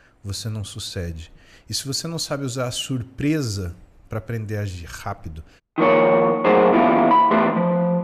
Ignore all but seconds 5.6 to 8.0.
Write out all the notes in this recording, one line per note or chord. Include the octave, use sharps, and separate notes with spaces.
D#3 F3 A#3 C#5
F#3 A3 A#3 D#4 G#4 C5
A#2 E3 G3 B3 E4 F4
B5
E2 A3 G4 B4 C6
F3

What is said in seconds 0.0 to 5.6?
você não sucede. E se você não sabe usar a surpresa para aprender a agir rápido,